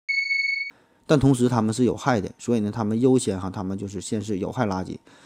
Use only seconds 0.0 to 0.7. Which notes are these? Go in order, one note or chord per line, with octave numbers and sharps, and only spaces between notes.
C#7